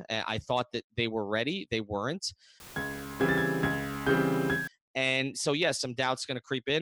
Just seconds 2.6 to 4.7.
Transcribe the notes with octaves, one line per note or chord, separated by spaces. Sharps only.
C#2 G#6
C#3 E3 G3 C4 G#6
A6
G#6
C#2 G#6
C#3 E3 G3 C4 G6
G#6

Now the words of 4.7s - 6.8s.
And so, yes, some doubts going to creep in.